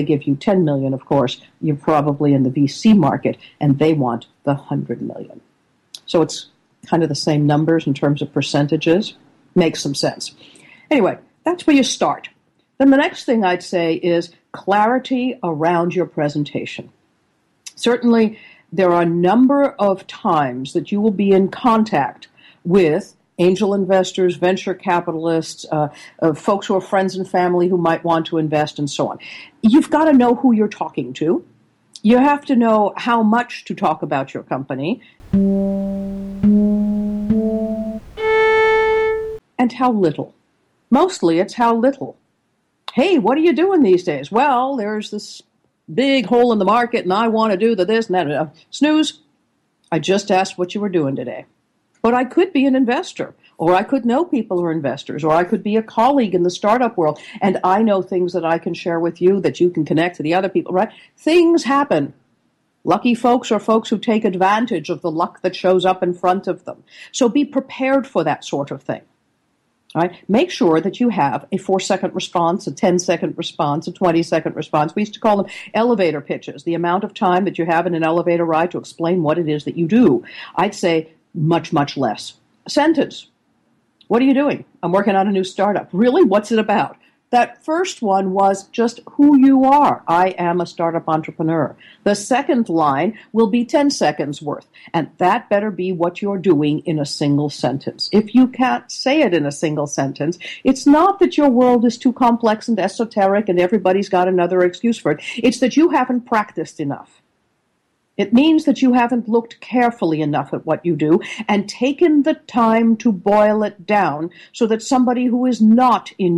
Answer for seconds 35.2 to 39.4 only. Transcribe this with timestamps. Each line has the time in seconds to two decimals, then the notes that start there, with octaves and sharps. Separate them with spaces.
35.34 G3
36.43 G#3
37.30 A3
38.21 A4